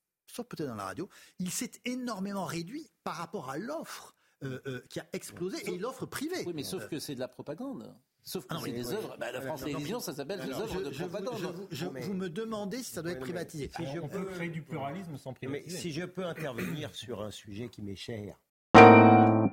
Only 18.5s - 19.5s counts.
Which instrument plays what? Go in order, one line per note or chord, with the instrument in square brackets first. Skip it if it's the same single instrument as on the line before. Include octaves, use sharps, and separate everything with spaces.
[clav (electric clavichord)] A2 C4 D#4 [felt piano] A#3 F#5 D7